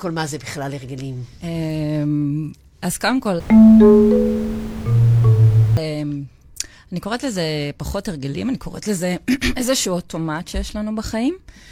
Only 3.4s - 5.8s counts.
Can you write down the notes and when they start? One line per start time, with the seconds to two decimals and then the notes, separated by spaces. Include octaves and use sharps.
3.50 A3
3.80 G#4
4.11 B4
4.86 A#2
5.24 A2